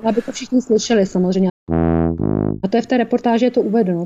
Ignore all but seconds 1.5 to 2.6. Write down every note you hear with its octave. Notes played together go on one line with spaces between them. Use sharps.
E2
G#1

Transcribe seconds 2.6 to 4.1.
A to je v té reportáži je to uvedeno.